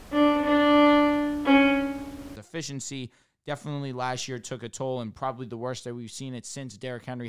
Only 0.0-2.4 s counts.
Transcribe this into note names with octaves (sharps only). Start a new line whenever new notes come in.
D4
D4
C#4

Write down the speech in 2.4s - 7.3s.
efficiency, definitely last year took a toll, and probably the worst that we've seen it since Derrick Henry